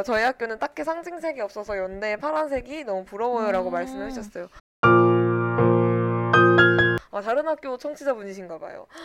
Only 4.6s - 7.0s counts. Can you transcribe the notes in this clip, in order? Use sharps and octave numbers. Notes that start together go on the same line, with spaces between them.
A#2 F3 D6 F6
A#2 F3
A#2 F3 D#6 G6
F6 G#6
G#6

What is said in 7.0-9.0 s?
아, 다른 학교 청취자분이신가 봐요.